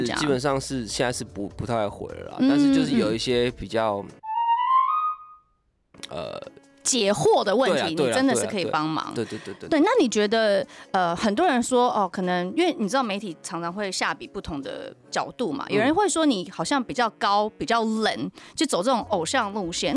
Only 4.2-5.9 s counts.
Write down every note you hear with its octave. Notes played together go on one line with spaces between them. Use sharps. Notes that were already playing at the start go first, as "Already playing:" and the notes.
A5
A#5
A#5
B5
C6
C#6
D#6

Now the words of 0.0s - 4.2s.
基本上是现在是不不太会回了啦，但是就是有一些比较